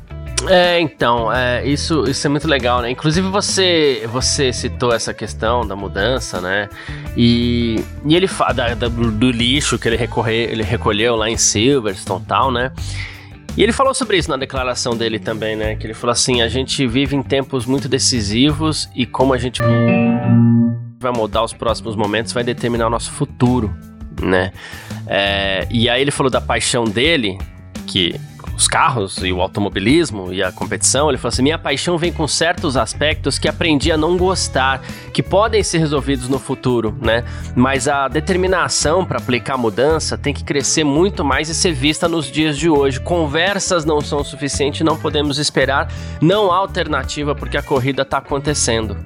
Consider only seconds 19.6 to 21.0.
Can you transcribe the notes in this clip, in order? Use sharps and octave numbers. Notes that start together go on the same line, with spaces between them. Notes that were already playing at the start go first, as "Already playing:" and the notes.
Already playing: A#2 D5
A#3
F#3
B1
A#2